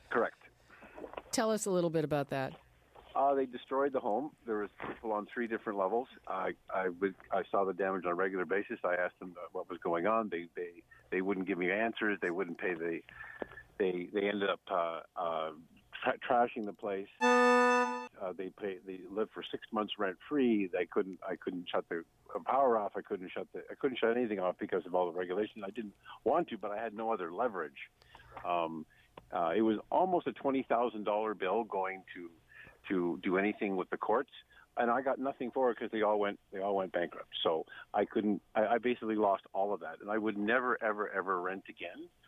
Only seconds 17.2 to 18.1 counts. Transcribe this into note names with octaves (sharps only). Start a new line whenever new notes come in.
B3 A5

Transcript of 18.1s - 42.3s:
Uh, they pay. They lived for six months rent free. They couldn't. I couldn't shut the power off. I couldn't shut the. I couldn't shut anything off because of all the regulations. I didn't want to, but I had no other leverage. Um, uh, it was almost a twenty thousand dollar bill going to to do anything with the courts, and I got nothing for it because they all went they all went bankrupt. So I couldn't. I, I basically lost all of that, and I would never ever ever rent again